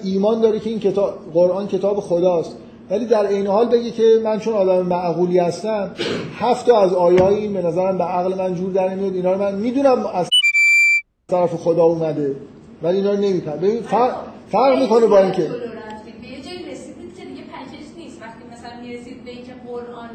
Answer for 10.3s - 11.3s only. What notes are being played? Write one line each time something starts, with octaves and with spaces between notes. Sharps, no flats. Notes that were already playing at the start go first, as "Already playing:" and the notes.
F#7
D7
D7